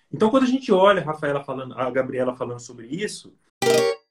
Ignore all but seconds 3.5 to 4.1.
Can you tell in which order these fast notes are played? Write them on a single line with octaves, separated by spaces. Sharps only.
G4 A#4 E5 D#5 C#5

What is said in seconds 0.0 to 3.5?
Então, quando a gente olha a Rafaela falando, a Gabriela falando sobre isso,